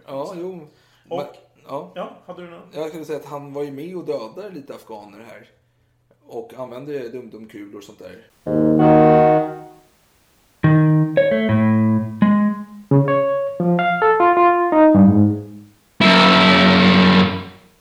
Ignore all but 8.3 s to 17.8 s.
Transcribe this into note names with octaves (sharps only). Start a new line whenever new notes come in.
D#2 G#2
D#3 F#4
D#3
C#5
A3
A2
G#3
C#3
C#5
F3
F5
A4
F4
F4
D#4
G2
G#2
F#2 E4